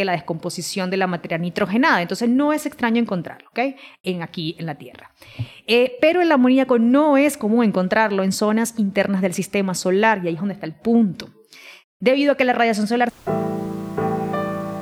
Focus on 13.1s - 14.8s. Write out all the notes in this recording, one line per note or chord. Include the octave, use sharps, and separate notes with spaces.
A2 E3 G3 E5
A2 E3 G3
D5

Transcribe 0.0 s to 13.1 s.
de la descomposición de la materia nitrogenada, entonces no es extraño encontrarlo, ¿ok? En aquí, en la Tierra. Eh, pero el amoníaco no es común encontrarlo en zonas internas del sistema solar, y ahí es donde está el punto. Debido a que la radiación solar